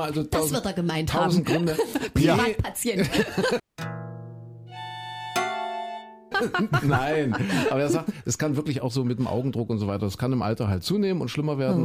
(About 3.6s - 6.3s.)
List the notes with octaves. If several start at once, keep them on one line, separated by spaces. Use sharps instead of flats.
A#2 E3
F#5 A5
A3 F#4 G4 F5